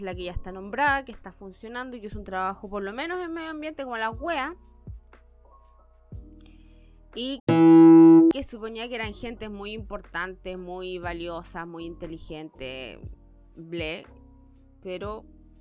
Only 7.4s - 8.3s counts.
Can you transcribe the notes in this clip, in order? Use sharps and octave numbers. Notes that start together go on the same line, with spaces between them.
E3